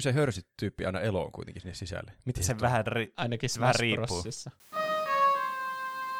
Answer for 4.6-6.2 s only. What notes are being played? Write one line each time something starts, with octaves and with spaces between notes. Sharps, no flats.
D#5
C#5
C5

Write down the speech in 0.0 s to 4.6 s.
se hörsyt-tyyppi aina eloon kuitenkin sinne sisälle? Miten Se vähän, ri- Ainakin Vähän riippuu.